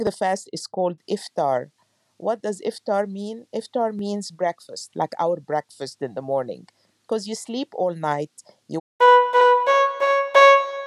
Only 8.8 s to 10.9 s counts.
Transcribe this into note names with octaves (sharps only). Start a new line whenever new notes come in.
B4
B4
C#5
C#5
C#5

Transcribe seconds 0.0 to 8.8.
the fast is called iftar. What does iftar mean? Iftar means breakfast, like our breakfast in the morning. Because you sleep all night, you